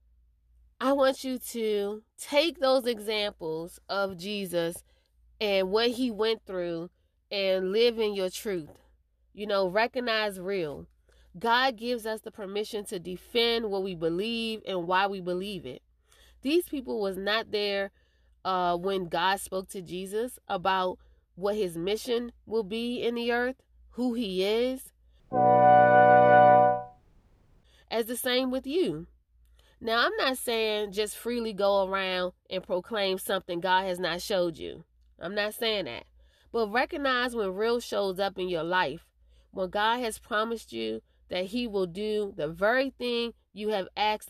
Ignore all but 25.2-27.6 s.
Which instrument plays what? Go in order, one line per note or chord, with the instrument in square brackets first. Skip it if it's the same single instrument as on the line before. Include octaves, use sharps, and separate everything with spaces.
[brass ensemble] B1 B4 D5 F#5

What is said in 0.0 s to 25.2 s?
I want you to take those examples of Jesus and what he went through and live in your truth. You know, recognize real. God gives us the permission to defend what we believe and why we believe it. These people was not there uh, when God spoke to Jesus about what his mission will be in the earth, who he is,